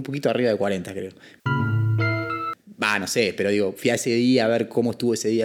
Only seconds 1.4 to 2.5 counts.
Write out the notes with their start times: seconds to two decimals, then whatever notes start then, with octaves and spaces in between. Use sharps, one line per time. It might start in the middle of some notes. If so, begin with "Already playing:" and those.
1.46 A#2 C#3 B5 F6
1.60 A2
1.99 E4 A#4 E5 F6 C7
2.30 E6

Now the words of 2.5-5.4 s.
Va, no sé, pero digo, fui a ese día a ver cómo estuvo ese día